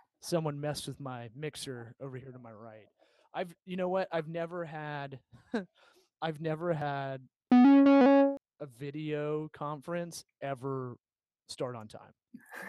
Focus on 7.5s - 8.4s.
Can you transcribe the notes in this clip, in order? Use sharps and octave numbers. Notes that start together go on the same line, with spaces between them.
B3
C#4
C#4
B3
C#4